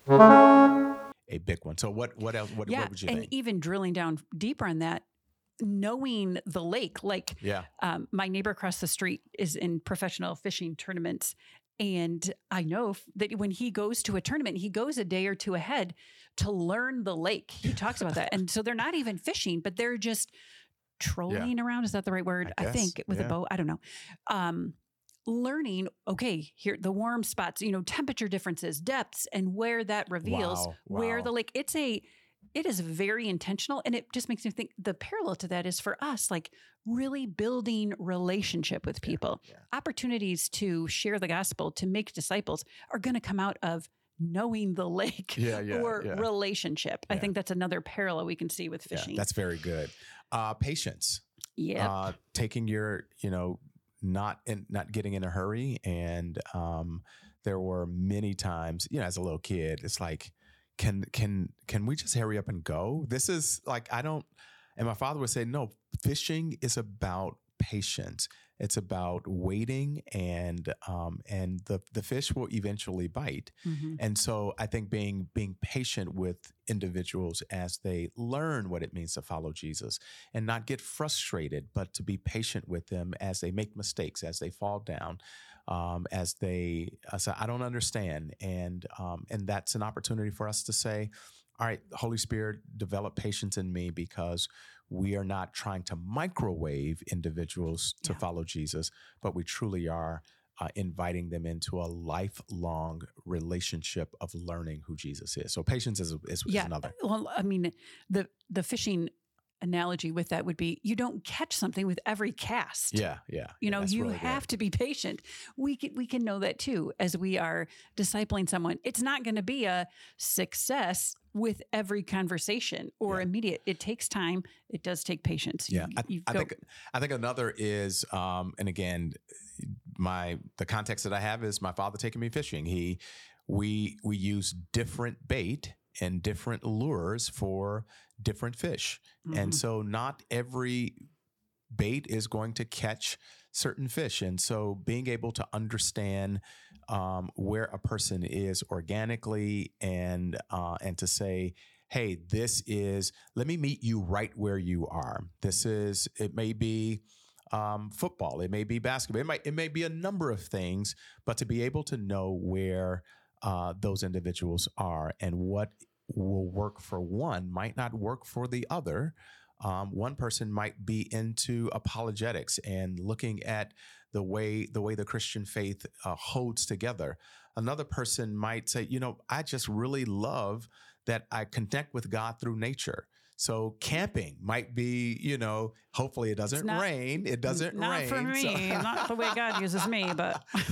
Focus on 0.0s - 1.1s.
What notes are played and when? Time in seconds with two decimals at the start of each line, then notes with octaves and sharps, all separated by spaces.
0.09 C#3
0.19 A3
0.29 C#4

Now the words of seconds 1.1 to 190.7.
a big one. So what what else? What, yeah, what would you and think? even drilling down deeper on that, knowing the lake. Like, yeah. Um, my neighbor across the street is in professional fishing tournaments. And I know that when he goes to a tournament, he goes a day or two ahead to learn the lake. He talks about that. And so they're not even fishing, but they're just trolling yeah. around. Is that the right word? I, I think with yeah. a boat. I don't know. Um, learning, okay, here the warm spots, you know, temperature differences, depths, and where that reveals wow. Wow. where the lake. It's a it is very intentional and it just makes me think the parallel to that is for us like really building relationship with people. yeah, yeah. opportunities to share the gospel to make disciples are going to come out of knowing the lake yeah, yeah, or yeah. relationship. I think that's another parallel we can see with fishing. that's very good. Uh, patience. Yeah uh, taking your you know not in not getting in a hurry and um, there were many times you know as a little kid it's like can can can we just hurry up and go? This is like I don't. And my father would say, no, fishing is about patience. It's about waiting, and um, and the the fish will eventually bite. Mm-hmm. And so I think being being patient with individuals as they learn what it means to follow Jesus, and not get frustrated, but to be patient with them as they make mistakes, as they fall down, um, as they say, "I don't understand," and um, and that's an opportunity for us to say, all right, Holy Spirit, develop patience in me because we are not trying to microwave individuals to yeah. follow Jesus, but we truly are uh, inviting them into a lifelong relationship of learning who Jesus is. So patience is, is, yeah. is another. Well, I mean, the the fishing analogy with that would be you don't catch something with every cast. Yeah, yeah. You know, you really have good. to be patient. We can we can know that too as we are discipling someone. It's not going to be a success with every conversation or yeah. immediate. It takes time. It does take patience. Yeah, you, I, I think I think another is, um, and again, my the context that I have is my father taking me fishing. He we we use different bait and different lures for different fish. Mm-hmm. And so not every bait is going to catch certain fish. And so being able to understand um, where a person is organically and uh, and to say, hey, this is let me meet you right where you are. This is it may be um, football, it may be basketball, it might it may be a number of things, but to be able to know where uh, those individuals are and what will work for one might not work for the other. Um, one person might be into apologetics and looking at the way the way the Christian faith uh, holds together. Another person might say, you know, I just really love that I connect with God through nature. So camping might be, you know, hopefully it doesn't not, rain. It doesn't not rain. Not for me, so. not the way God uses me, but